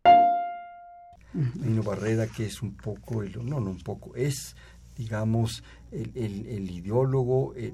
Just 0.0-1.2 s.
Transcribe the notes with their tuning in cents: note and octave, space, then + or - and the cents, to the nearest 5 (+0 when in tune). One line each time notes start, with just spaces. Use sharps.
F5 +5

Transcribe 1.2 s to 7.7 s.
Gabino Barrera, que es un poco, el, no, no un poco, es, digamos, el, el ideólogo,